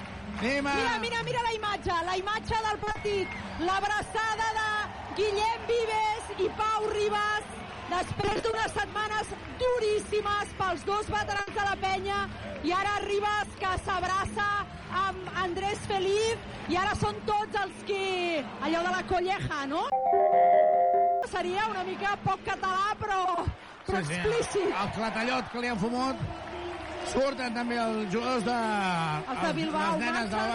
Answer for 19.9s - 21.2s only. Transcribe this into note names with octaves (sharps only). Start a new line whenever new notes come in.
C5 G5
F5
G4
D#5
C5 F5
F5
G4 D#5
D#5
C5 F5
G4 F5